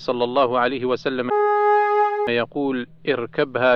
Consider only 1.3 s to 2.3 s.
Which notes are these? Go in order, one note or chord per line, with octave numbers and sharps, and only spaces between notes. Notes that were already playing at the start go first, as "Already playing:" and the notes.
Already playing: G#4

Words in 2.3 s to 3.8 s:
يقول اركبها